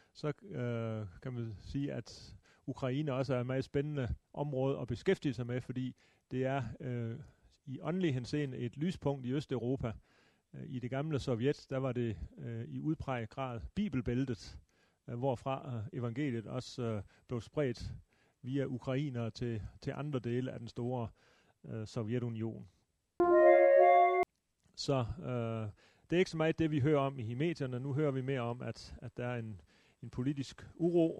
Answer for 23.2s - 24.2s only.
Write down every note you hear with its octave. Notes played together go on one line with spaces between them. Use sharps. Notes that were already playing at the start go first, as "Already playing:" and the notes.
Already playing: F4
D#5
C#5 F5
D#5
D#5
F#4 F5